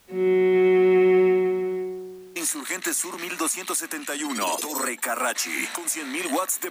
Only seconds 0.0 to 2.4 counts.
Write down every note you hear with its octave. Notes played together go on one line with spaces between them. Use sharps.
F#3